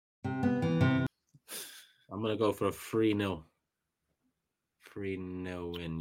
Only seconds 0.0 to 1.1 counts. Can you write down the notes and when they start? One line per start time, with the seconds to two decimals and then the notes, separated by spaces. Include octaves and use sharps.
0.24 C3
0.43 B3
0.62 E3
0.81 C3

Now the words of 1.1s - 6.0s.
I'm gonna go for a 3 0. 3 0 win.